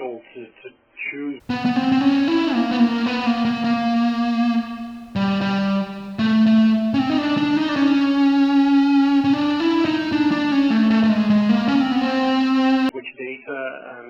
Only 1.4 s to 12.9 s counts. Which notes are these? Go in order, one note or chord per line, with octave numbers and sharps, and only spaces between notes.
B3
B3
C4
C4
C#4
E4
A#3
B3
A#3
B3
A#3
A#3
A#3
G3
G3
A3
A3
C#4
C4
D#4
D4
D4
D#4
D4
C#4
C#4
D4
E4
D#4
D4
D4
C#4
A3
A3
A3
G#3
G#3
A#3
C#4
C4
B3
C4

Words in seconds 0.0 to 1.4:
all, to, to choose